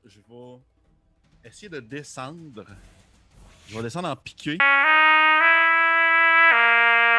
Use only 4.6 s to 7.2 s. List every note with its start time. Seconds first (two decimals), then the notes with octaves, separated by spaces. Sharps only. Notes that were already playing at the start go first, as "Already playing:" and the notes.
Already playing: C#4
4.84 D#4
5.41 E4
6.52 A#3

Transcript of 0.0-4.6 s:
Je vais essayer de descendre. Je vais descendre en piqué.